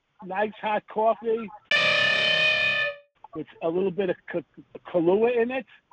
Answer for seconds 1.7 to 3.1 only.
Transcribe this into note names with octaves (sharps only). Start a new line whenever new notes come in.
D5 D#5